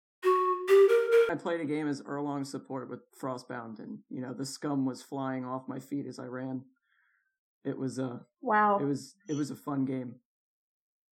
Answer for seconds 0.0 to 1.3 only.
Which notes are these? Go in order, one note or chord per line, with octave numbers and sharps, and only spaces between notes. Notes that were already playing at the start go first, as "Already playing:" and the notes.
F#4
G4
A#4
A#4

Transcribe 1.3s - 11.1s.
I played a game as Erlang support with Frostbound, and you know the scum was flying off my feet as I ran. It was a Wow. it was it was a fun game.